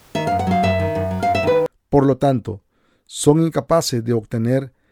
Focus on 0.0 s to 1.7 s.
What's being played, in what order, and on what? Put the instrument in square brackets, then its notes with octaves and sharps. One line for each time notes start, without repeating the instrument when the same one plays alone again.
[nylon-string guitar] D#3 E5
F#2 F5
F#5
F#3 F5
F#2 E5
D#3
F#2
F#3
F#2 F5
E5
D#3 B4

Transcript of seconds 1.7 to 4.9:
Por lo tanto, son incapaces de obtener